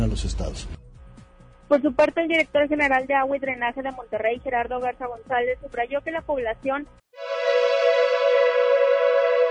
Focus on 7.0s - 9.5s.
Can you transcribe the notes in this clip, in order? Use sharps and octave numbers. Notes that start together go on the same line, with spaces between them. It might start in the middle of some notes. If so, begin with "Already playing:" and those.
B4 C#5 E5